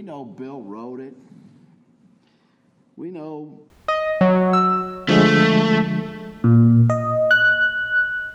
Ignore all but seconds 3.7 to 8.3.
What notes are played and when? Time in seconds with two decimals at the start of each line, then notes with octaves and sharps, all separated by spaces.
3.88 D#5
4.21 F#3
4.53 E6
5.09 D3 F3 G#3 A3
6.44 A#2
6.90 D#5
7.31 F#6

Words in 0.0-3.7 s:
know Bill wrote it. We know